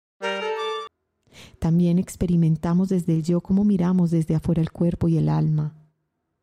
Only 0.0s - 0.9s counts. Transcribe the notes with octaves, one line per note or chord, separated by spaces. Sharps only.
G3 A#4
A4
D6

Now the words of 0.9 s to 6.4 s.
También experimentamos desde el yo cómo miramos desde afuera el cuerpo y el alma,